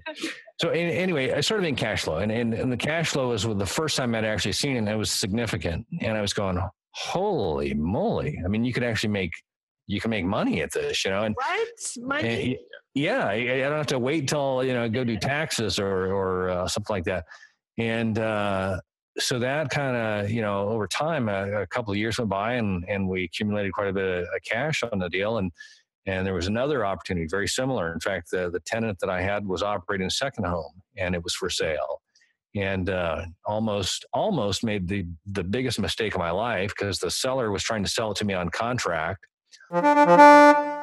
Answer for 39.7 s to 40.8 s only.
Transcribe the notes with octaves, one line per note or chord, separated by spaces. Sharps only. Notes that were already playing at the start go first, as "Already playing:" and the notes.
F3
D4
D4
F3
D4